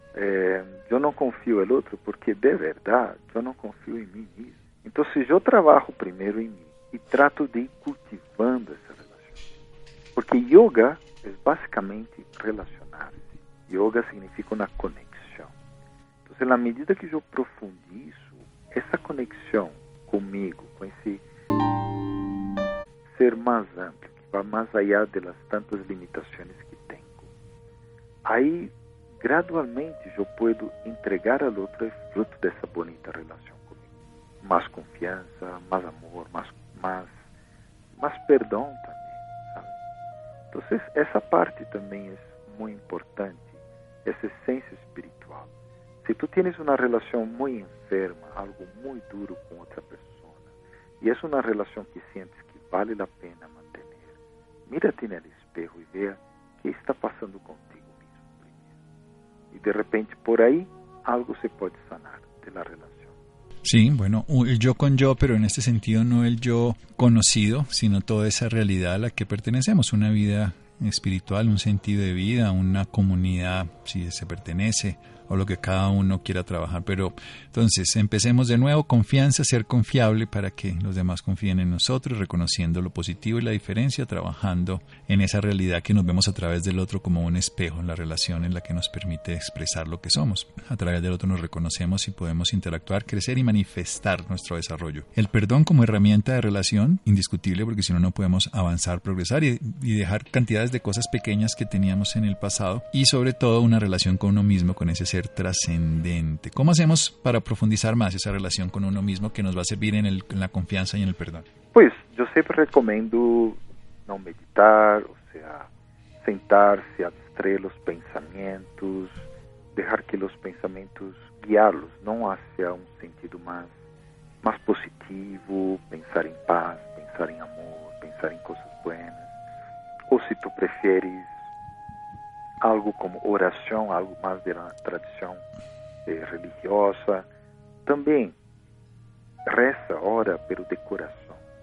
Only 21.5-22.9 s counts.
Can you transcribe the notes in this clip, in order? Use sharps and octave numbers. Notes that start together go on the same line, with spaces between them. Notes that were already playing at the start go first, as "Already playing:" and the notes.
Already playing: A2 G3 D4 A5 C6
G5 A#5
D5